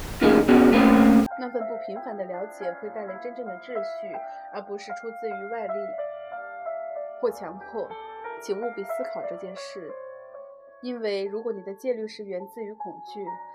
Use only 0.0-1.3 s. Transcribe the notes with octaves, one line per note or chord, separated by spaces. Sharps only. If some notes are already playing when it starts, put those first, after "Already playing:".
C#3 F3 A3 A#3 D#4 G#4
C#3 B3 C#4 D4 F#4 G#4
A3 A#3 C4 C#4 C5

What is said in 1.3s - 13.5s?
那份不平凡的了解会带来真正的秩序，而不是出自于外力或强迫。请务必思考这件事，因为如果你的戒律是源自于恐惧，